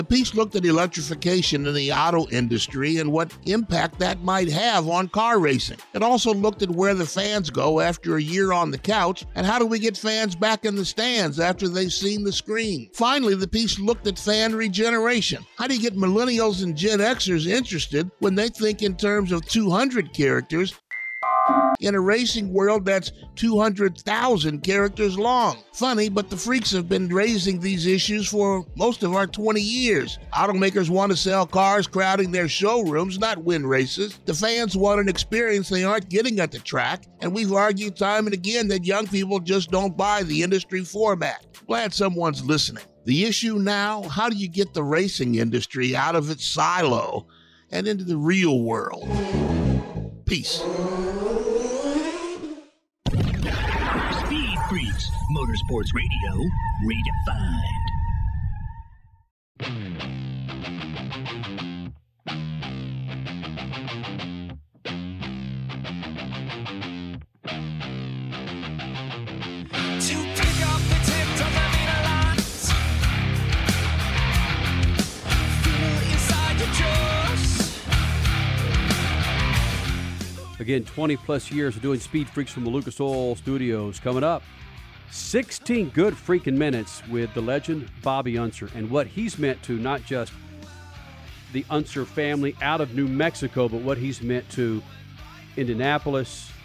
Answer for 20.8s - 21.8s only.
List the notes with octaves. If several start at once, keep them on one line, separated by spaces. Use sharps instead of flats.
B6 C7
E5 F#5 G5 C6 D6 D#6
C4 C#4 E5 F5 G5